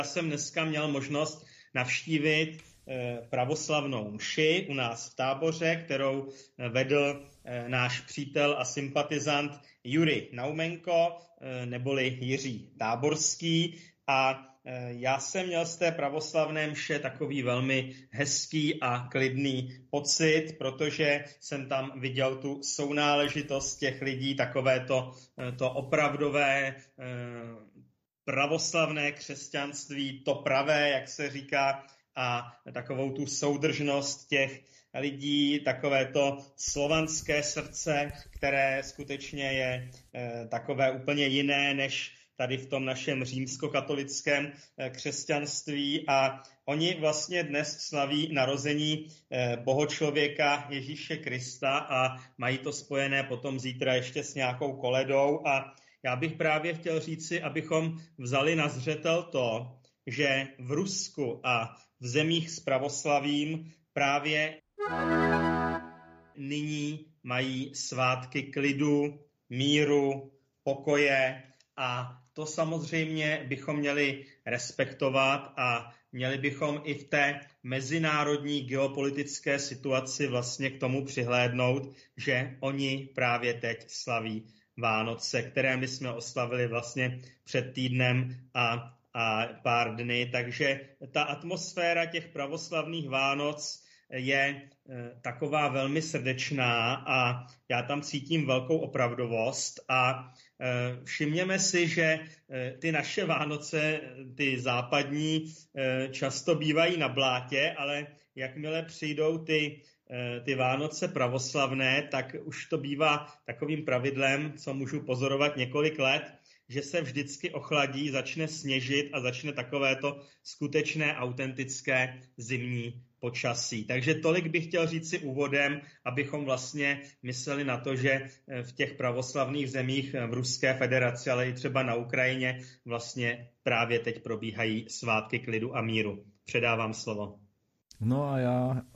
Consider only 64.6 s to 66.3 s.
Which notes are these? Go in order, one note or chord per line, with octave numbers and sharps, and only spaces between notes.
G#4
E2 E3 B3 E4 B4
C#5
E5
E5
G#5
B5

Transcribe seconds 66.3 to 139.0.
nyní mají svátky klidu, míru, pokoje a to samozřejmě bychom měli respektovat a měli bychom i v té mezinárodní geopolitické situaci vlastně k tomu přihlédnout, že oni právě teď slaví Vánoce, které my jsme oslavili vlastně před týdnem a, a pár dny. Takže ta atmosféra těch pravoslavných Vánoc je e, taková velmi srdečná a já tam cítím velkou opravdovost a e, všimněme si, že e, ty naše Vánoce, ty západní, často bývají na blátě, ale jakmile přijdou ty ty Vánoce pravoslavné, tak už to bývá takovým pravidlem, co můžu pozorovat několik let, že se vždycky ochladí, začne sněžit a začne takovéto skutečné, autentické zimní počasí. Takže tolik bych chtěl říct si úvodem, abychom vlastně mysleli na to, že eh, v těch pravoslavných zemích eh, v Ruské federaci, ale i třeba na Ukrajině vlastně právě teď probíhají svátky klidu a míru. Předávám slovo. No a já